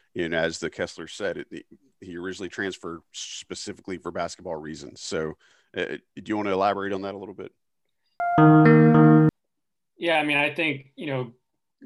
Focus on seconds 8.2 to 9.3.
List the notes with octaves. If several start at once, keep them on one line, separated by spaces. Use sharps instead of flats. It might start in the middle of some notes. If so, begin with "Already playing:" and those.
Already playing: F5
D#3
A#3
D#3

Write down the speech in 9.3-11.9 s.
Yeah, I mean, I think you know,